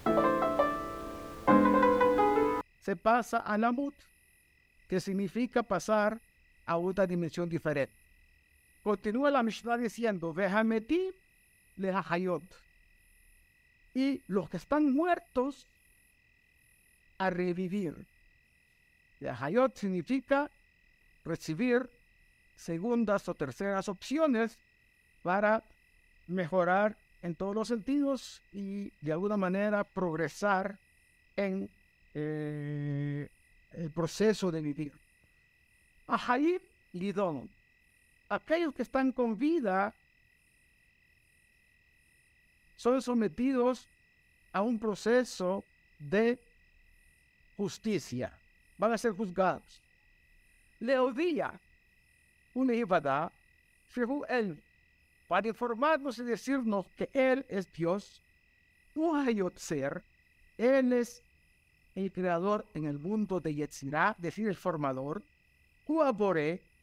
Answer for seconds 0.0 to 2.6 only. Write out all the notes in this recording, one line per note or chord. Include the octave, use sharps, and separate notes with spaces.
E3 A3 E4 E5
D5
C5
E5
D5
G#2 G#3 B3 C5
B4
C5
B4
B4
G#4
A4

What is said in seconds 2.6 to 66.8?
se pasa a la mut, que significa pasar a otra dimensión diferente. Continúa la Mishnah diciendo, Vehameti lehayot. Y los que están muertos a revivir. Lehayot significa recibir segundas o terceras opciones para mejorar en todos los sentidos y de alguna manera progresar en eh, el proceso de vivir. Ahayim lidon aquellos que están con vida son sometidos a un proceso de justicia. Van a ser juzgados. Leodía, una Ibada, él, para informarnos y decirnos que Él es Dios, ser, Él es el creador en el mundo de Yetzirah, decir, el formador, Él